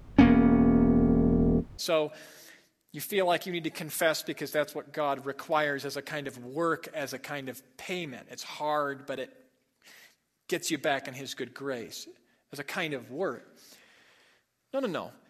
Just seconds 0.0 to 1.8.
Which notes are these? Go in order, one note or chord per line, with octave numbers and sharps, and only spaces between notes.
E1 A#3 B3 C#4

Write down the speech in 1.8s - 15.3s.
So you feel like you need to confess because that's what God requires as a kind of work, as a kind of payment. It's hard, but it gets you back in His good grace as a kind of work. No, no, no.